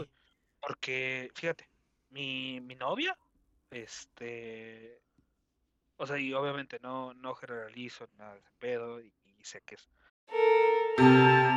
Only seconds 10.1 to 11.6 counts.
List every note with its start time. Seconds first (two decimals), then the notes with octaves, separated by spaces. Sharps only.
10.31 A4 A#4
10.98 C3 A4 G5 A5 F6